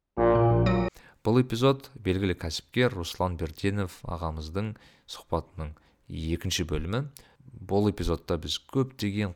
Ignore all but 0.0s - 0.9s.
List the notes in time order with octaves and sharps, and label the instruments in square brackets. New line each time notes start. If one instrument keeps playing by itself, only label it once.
[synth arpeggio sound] A#1 [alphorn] A#2
[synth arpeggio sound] A#2
A#1
F#3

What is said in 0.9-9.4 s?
Бұл эпизод белгілі кәсіпкер руслан берденов ағамыздың сұхбатының екінші бөлімі. Бұл эпизодта біз көптеген